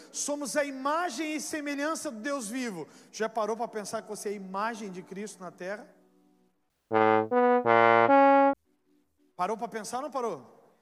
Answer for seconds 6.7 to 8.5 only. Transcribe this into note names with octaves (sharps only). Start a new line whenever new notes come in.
A2
B3
A#2
C#4